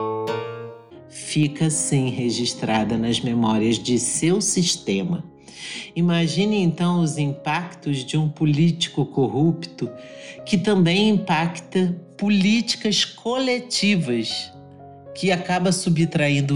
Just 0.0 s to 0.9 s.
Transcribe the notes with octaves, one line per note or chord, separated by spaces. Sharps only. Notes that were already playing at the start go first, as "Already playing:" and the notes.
Already playing: A2 A3
A#2 A#3